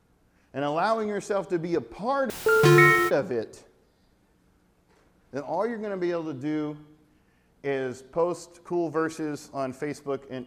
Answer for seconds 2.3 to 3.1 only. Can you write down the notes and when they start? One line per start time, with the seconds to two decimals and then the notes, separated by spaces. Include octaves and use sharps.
2.46 A4 F6
2.63 D3 F4
2.78 E6 A#6 C#7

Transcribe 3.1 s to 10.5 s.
of it, then all you're going to be able to do is post cool verses on Facebook and